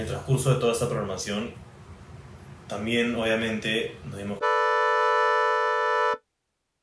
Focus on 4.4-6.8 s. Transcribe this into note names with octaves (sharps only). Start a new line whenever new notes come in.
A4 B4 D5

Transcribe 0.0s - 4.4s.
el transcurso de toda esta programación, también obviamente nos dimos